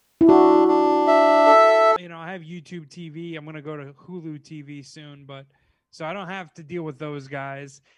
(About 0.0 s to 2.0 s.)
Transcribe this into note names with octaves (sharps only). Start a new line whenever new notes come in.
E4
D4 F#4
D4
E5
A4